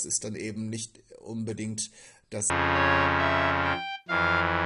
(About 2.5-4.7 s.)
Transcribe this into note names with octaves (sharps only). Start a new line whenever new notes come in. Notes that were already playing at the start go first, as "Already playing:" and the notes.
Already playing: F2 C#3 F3
C#5
E5
G5
F2 E3 F5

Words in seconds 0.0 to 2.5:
ist dann eben nicht unbedingt, dass